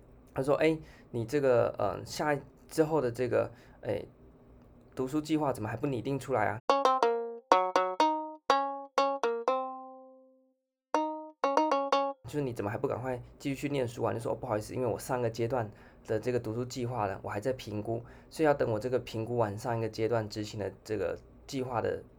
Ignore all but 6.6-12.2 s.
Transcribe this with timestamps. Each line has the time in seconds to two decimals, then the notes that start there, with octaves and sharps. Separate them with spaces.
6.69 C#4
6.85 C4
7.03 A#3
7.52 F#3
7.76 F#3
8.00 D#4
8.50 C#4
8.98 C#4
9.23 A#3
9.48 C4
10.94 D#4
11.44 C#4
11.57 D#4
11.71 C#4
11.92 C#4